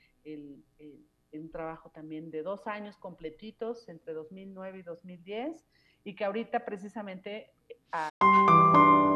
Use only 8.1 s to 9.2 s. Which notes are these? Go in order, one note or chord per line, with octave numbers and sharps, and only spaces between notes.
G3 C6
E3 D6
D4 C6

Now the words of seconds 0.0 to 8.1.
El, un trabajo también de dos años completitos entre 2009 y 2010 y que ahorita precisamente